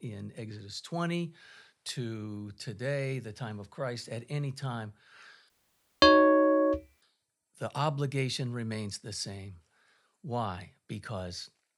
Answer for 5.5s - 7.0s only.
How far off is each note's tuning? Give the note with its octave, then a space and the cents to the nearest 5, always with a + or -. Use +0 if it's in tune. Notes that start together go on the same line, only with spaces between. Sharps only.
D#4 +0 F#4 +0 C#5 +0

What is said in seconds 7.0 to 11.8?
the obligation remains the same. Why? Because